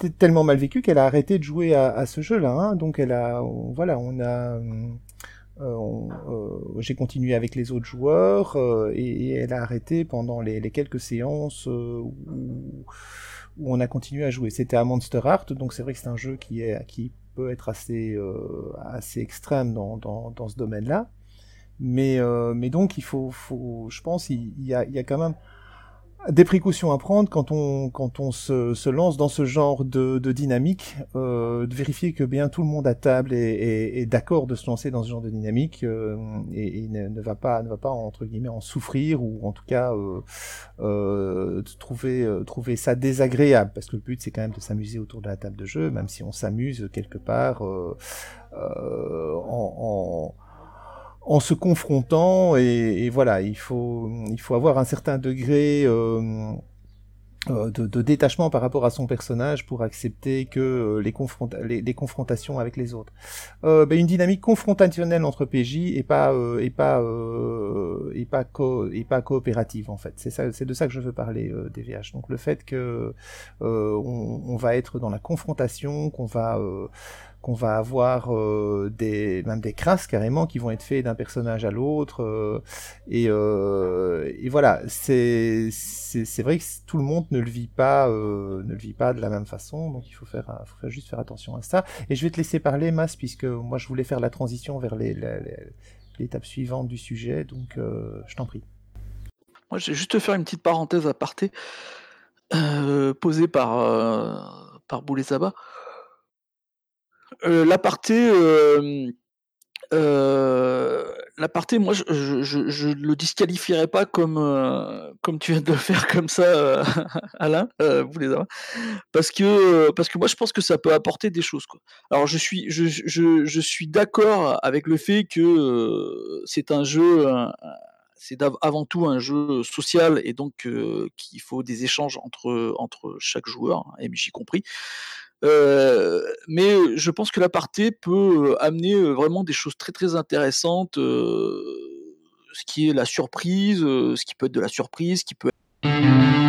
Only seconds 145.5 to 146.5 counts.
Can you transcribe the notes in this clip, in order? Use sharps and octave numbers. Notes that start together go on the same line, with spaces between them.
D3
C3
D3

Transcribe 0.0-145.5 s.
tellement mal vécu qu'elle a arrêté de jouer à, à ce jeu-là. Hein. Donc elle a, voilà, on a, euh, j'ai continué avec les autres joueurs et, et, elle a arrêté pendant les, les quelques séances où, où, on a continué à jouer. C'était à Monster Heart, donc c'est vrai que c'est un jeu qui est, qui peut être assez, assez extrême dans, dans, dans ce domaine-là. Mais, mais donc il faut, faut, je pense, il, il y a, il y a quand même des précautions à prendre quand on se, lance dans ce genre de, dynamique, euh, de vérifier que bien tout le monde à table est, d'accord de se lancer dans ce genre de dynamique euh, et, ne, va pas entre guillemets en souffrir ou en tout cas euh, trouver ça désagréable. Parce que le but c'est quand même de s'amuser autour de la table de jeu, même si on s'amuse quelque part en en se confrontant et, voilà, il faut, il faut avoir un certain degré euh, euh, de, détachement par rapport à son personnage pour accepter que euh, les, confrontations avec les autres. Ben, une dynamique confrontationnelle entre PJ et pas et pas et pas et pas coopérative en fait. C'est ça, c'est de ça que je veux parler des VH. Donc le fait que on, on, va être dans la confrontation, qu'on va qu'on va avoir euh, des même des crasses carrément qui vont être faits d'un personnage à l'autre euh, et, euh, et, voilà. C'est c'est vrai que tout le monde ne le vit pas ne le vit pas de la même façon donc il faut faire, faut juste faire attention à ça. Et je vais te laisser parler Mas puisque moi je voulais faire la transition vers l'étape suivante du sujet donc je t'en prie. Moi je vais juste faire une petite parenthèse aparté posée par par Boulet euh, l'aparté, l'aparté, moi, je, je, le disqualifierais pas comme comme tu viens de le faire comme ça, Alain, vous les parce que parce que moi, je pense que ça peut apporter des choses, quoi. Alors, je suis je, je, suis d'accord avec le fait que c'est un jeu. c'est avant tout un jeu social et donc qu'il faut des échanges entre, entre chaque joueur, MJ compris. Euh, mais je pense que l'aparté peut amener vraiment des choses très très intéressantes ce qui est la surprise, ce qui peut être de la surprise, ce qui peut